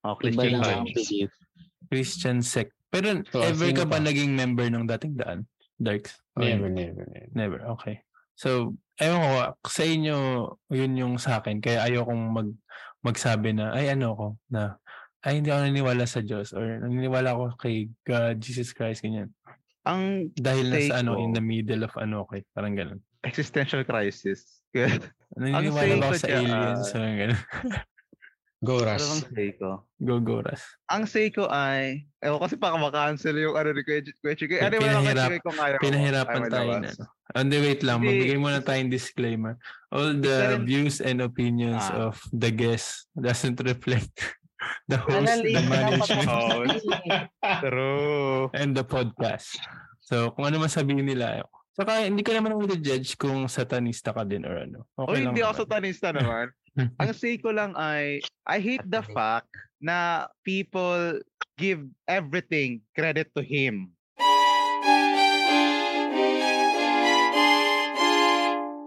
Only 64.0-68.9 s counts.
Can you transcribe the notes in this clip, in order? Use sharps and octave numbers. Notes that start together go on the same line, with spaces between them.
D4 G#4 B5
D4 G4 G#5
G5
D4 F4 G#4
C4 D#4 G4
G#5
B3 D4 F4 G#4
B5
D4 G#4 C6
D4 F4 G#4 C6